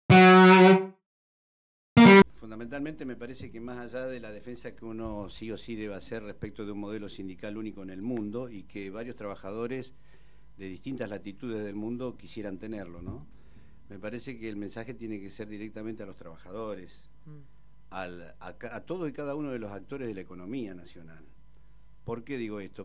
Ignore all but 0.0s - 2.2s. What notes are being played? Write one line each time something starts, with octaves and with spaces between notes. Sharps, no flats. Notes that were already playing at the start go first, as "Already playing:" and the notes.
F#3
A#3
G3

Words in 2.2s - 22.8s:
fundamentalmente me parece que más allá de la defensa que uno sí o sí debe hacer respecto de un modelo sindical único en el mundo y que varios trabajadores de distintas latitudes del mundo quisieran tenerlo, ¿no? Me parece que el mensaje tiene que ser directamente a los trabajadores, al- a, a todo y cada uno de los actores de la economía nacional. ¿Por qué digo esto?